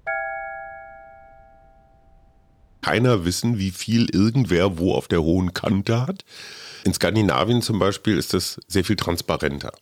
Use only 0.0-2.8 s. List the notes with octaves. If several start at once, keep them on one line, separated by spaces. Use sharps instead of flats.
E5 G5 F6 G#6 C#7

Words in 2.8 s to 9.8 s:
keiner wissen, wie viel irgendwer wo auf der hohen Kante hat. In Skandinavien zum Beispiel ist das sehr viel transparenter.